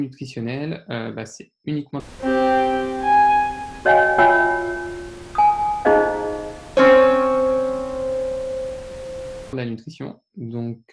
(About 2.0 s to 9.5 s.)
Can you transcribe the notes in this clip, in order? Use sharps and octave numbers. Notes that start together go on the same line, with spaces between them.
C4 G4
G#5
F#4 C#5 D#5 F5 G5 G#5
F4 C#5 E5 G5 G#5 E6
G#5 D#6
D#4 E4 G#4 C5 D#5 F5
C4 C#4 C5 C#5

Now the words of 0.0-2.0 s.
nutritionnel, euh, bah, c'est uniquement